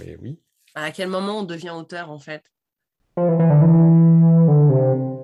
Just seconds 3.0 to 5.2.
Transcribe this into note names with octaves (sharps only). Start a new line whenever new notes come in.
F3
E3
E3
D3
E3
D3
C3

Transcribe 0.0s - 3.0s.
Mais oui. À quel moment on devient auteur en fait?